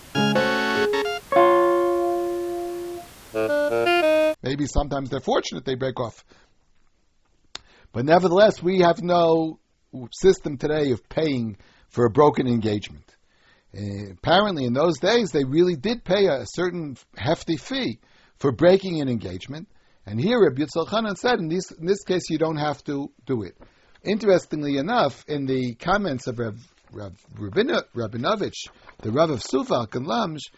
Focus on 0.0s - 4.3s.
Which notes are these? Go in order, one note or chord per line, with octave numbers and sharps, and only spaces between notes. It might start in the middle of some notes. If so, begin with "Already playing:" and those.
C#3 G#3 G#5 F6
A3 C#4 F#4 C5
G#4
C#4 A4 A#5
F5
F4 C#5
A2
D4
A#2
F4
D#4